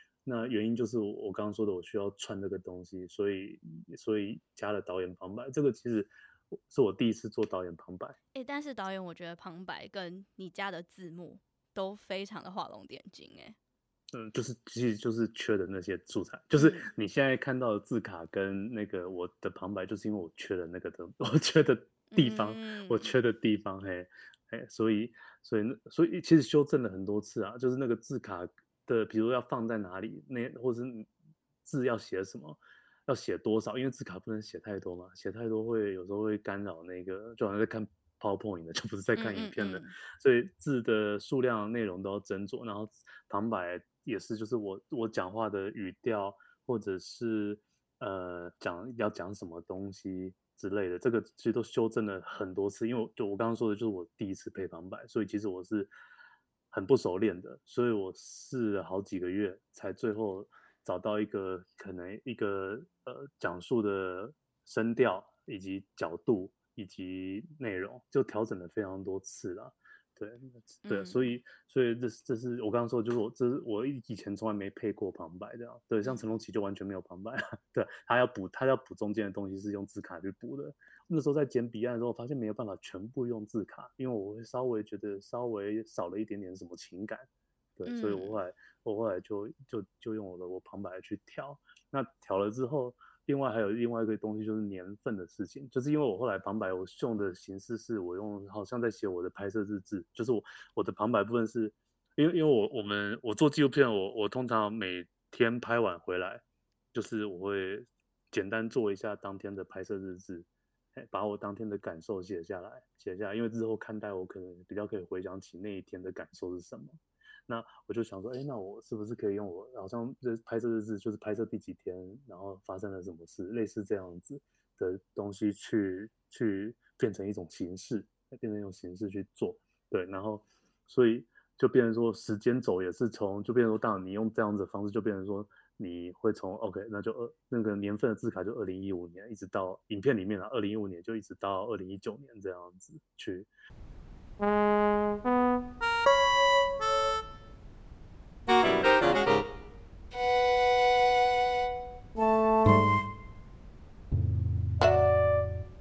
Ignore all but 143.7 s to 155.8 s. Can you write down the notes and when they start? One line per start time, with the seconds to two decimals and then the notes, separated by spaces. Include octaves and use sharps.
144.41 G#3
145.25 B3
145.82 A#4
146.06 C#5 B5
146.81 A4
148.49 A#3 F#4
148.63 F#2 B2 G3 E4
148.83 D#4 G4 A#4 C5
149.01 E2 C#3 D4 F4
149.13 G#3 C#4 F#4
149.27 G#2 C#3 G4 A#4
150.16 B4 F#5
152.18 A3 A5
152.66 G#2 G3 C6
154.11 F2 A2 C#3
154.81 F#3 F#4 D5 E5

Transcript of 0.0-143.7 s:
那原因就是我我刚刚说的，我需要串这个东西，所以所以加了导演旁白。这个其实。是我第一次做导演旁白，哎、欸，但是导演我觉得旁白跟你家的字幕都非常的画龙点睛，哎，嗯，就是其实就是缺的那些素材，就是你现在看到的字卡跟那个我的旁白，就是因为我缺的那个的， 我缺的地方，嗯、我缺的地方，嘿，嘿，所以所以所以其实修正了很多次啊，就是那个字卡的，比如要放在哪里，那或者是字要写什么。要写多少？因为字卡不能写太多嘛，写太多会有时候会干扰那个，就好像在看 PowerPoint 的，就不是在看影片的。嗯嗯嗯、所以字的数量、内容都要斟酌。然后旁白也是，就是我我讲话的语调，或者是呃讲要讲什么东西之类的，这个其实都修正了很多次。因为就我刚刚说的，就是我第一次配旁白，所以其实我是很不熟练的，所以我试了好几个月才最后。找到一个可能一个呃讲述的声调以及角度以及内容，就调整了非常多次了。对对，嗯、所以所以这这是我刚刚说，就是我这是我以前从来没配过旁白这样。对，像陈龙奇就完全没有旁白，对，他要补他要补中间的东西是用字卡去补的。那时候在剪彼岸的时候，发现没有办法全部用字卡，因为我会稍微觉得稍微少了一点点什么情感。对，所以我后来、嗯、我后来就就就用我的我旁白去调，那调了之后，另外还有另外一个东西就是年份的事情，就是因为我后来旁白我用的形式是我用好像在写我的拍摄日志，就是我我的旁白部分是，因为因为我我们我做纪录片，我我通常每天拍完回来，就是我会简单做一下当天的拍摄日志，把我当天的感受写下来写下来，因为日后看待我可能比较可以回想起那一天的感受是什么。那我就想说，哎，那我是不是可以用我好像这拍摄日志，就是拍摄第几天，然后发生了什么事，类似这样子的东西去去变成一种形式，变成一种形式去做，对，然后所以 就变成说时间轴也是从，就变成说，当你用这样子的方式，就变成说你会从 OK，那就二那个年份的字卡就二零一五年，一直到影片里面啊，二零一五年就一直到二零一九年这样子去